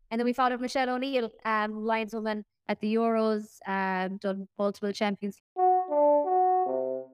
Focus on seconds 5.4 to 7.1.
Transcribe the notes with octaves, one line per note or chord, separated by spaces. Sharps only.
F#4
D4
F#4
C3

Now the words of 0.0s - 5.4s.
And then we followed Michelle O'Neill, um, lineswoman at the Euros, um, done multiple Champions